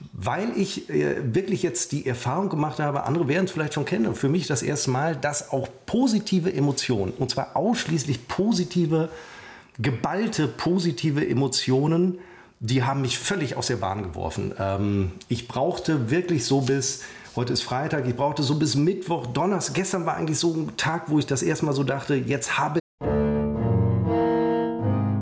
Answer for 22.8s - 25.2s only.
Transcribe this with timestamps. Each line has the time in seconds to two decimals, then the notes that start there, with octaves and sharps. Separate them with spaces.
23.00 D2 D3
23.53 F#2 A#2
24.03 E3 A#3
24.78 G#2 C3